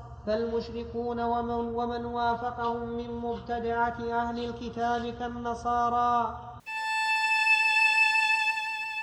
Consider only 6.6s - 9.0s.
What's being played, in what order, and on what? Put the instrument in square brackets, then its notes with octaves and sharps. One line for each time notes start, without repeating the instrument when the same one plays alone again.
[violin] A5 E7